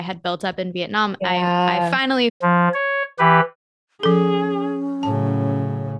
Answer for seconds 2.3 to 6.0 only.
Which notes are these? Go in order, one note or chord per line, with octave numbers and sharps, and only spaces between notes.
F3
C#5
E3 G4 B4
F3 C#4 G#4 A4
A2 C#3 F#3 A5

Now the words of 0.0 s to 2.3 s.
had built up in Vietnam. Yeah. I I finally